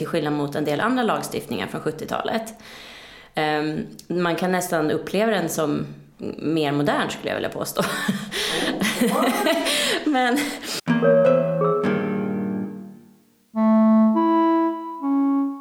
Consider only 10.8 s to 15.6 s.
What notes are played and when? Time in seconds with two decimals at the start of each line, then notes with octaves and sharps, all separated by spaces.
10.88 E2 A#3
11.02 A#4 C#5
11.25 E2 C5 E5
11.61 G#4 E6
11.83 G2 A#2 D#3
13.56 A3
14.15 E4
15.01 C#4